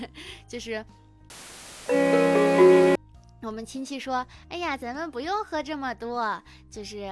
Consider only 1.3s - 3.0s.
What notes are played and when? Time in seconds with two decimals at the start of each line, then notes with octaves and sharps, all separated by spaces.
1.89 F3 G#3 C#4 B4
2.13 A#4
2.35 G#4
2.58 F#4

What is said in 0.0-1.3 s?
就是